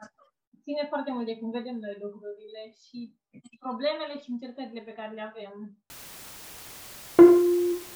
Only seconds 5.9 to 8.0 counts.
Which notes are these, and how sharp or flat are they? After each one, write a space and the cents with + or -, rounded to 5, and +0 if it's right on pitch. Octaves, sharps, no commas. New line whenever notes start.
F4 +10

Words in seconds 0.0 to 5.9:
Da. Ține foarte mult de cum vedem noi lucrurile și problemele și încercările pe care le avem.